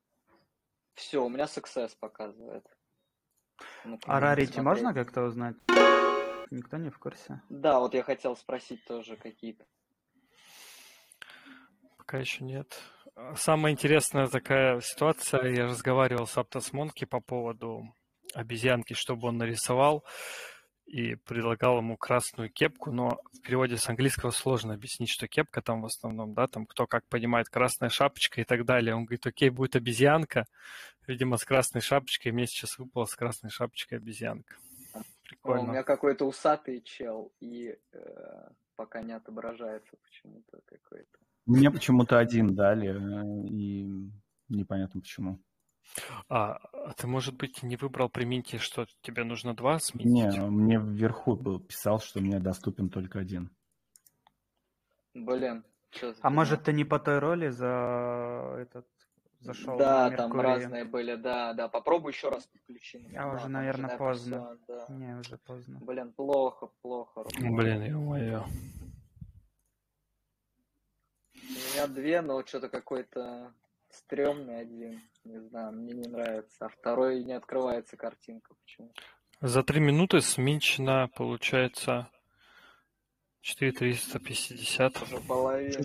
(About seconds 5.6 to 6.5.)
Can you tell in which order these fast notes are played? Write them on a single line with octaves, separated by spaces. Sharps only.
F4 F#4 C#5 G#4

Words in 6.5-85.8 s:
Никто не в курсе? Да, вот я хотел спросить тоже какие-то. Пока еще нет. Самая интересная такая ситуация, я разговаривал с Аптос Монки по поводу обезьянки, чтобы он нарисовал, и предлагал ему красную кепку, но в переводе с английского сложно объяснить, что кепка там в основном, да, там кто как понимает, красная шапочка и так далее. Он говорит, окей, будет обезьянка, видимо, с красной шапочкой, мне сейчас выпала с красной шапочкой обезьянка. Прикольно. У меня какой-то усатый чел, и э, пока не отображается почему-то какой-то. Мне почему-то один дали, э, и непонятно почему. А, а ты, может быть, не выбрал при минте, что тебе нужно два сменить? Не, мне вверху был, писал, что мне доступен только один. Блин. А может, ты не по той роли за этот зашел? Да, там разные были, да, да. Попробуй еще раз подключи. А да, уже, наверное, поздно. Все, да. Не, уже поздно. Блин, плохо, плохо. Блин, ё-моё. У меня две, но что-то какой-то стрёмный один. Не знаю, мне не нравится. А второй не открывается картинка почему За три минуты сменчено получается 4350. Уже половина.